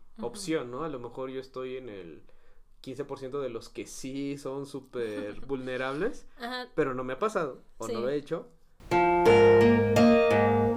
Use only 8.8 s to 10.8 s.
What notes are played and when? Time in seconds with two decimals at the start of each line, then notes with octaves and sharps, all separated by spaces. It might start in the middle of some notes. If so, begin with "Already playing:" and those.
8.91 F3
9.25 G#2 A#4
9.61 A#3
9.96 A#3 D#5
10.30 G#2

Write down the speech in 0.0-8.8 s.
opción, ¿no? A lo mejor yo estoy en el 15% de los que sí son súper vulnerables, pero no me ha pasado, o no lo he hecho,